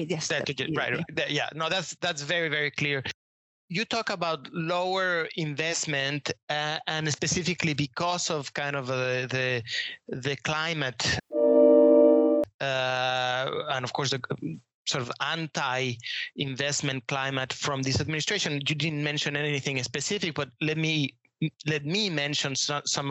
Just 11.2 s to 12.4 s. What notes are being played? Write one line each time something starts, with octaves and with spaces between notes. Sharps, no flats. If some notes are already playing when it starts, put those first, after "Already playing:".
C4 D#4 E4 A#4 D5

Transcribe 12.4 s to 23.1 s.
uh, and of course the sort of anti-investment climate from this administration. You didn't mention anything specific, but let me let me mention some